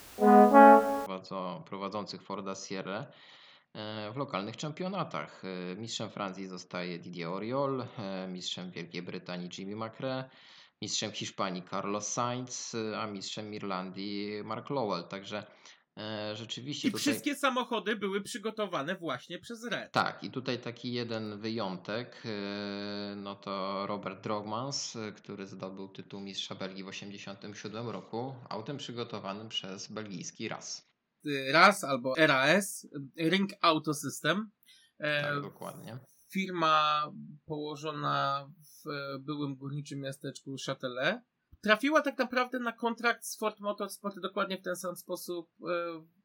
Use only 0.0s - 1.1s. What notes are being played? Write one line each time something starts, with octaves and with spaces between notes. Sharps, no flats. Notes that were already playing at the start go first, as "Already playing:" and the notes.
G#3 B3
A3 C#4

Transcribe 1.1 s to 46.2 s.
prowadzących Forda Sierra w lokalnych czempionatach. Mistrzem Francji zostaje Didier Oriol, mistrzem Wielkiej Brytanii Jimmy McRae, mistrzem Hiszpanii Carlos Sainz, a mistrzem Irlandii Mark Lowell. Także e, rzeczywiście I tutaj... wszystkie samochody były przygotowane właśnie przez Red. Tak, i tutaj taki jeden wyjątek, yy, no to Robert Drogmans, yy, który zdobył tytuł mistrza Belgii w 1987 roku, autem przygotowanym przez belgijski RAS. RAS albo RAS, Ring Auto System. E, Tak, dokładnie. firma położona w e, byłym górniczym miasteczku Châtelet. Trafiła tak naprawdę na kontrakt z Ford Motorsport dokładnie w ten sam sposób, e,